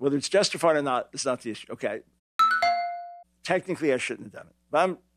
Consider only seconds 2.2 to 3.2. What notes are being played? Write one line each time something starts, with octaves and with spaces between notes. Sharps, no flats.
E6
F#6
F5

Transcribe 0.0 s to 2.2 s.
Whether it's justified or not, it's not the issue. Okay,